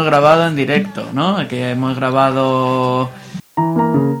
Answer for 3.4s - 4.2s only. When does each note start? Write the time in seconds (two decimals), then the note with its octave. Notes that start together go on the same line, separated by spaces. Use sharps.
3.57 E3 A#5
3.76 A#3 A#5
3.94 C#3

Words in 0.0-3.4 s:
grabado en directo, ¿no? Que hemos grabado